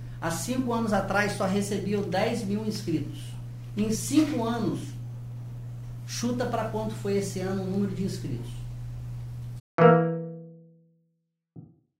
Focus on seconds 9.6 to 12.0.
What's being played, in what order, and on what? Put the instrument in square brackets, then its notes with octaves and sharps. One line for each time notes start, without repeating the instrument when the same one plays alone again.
[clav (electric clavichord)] E3 A#3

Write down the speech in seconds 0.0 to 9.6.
Há cinco anos atrás só recebiam 10 mil inscritos. Em cinco anos, chuta para quanto foi esse ano o número de inscritos?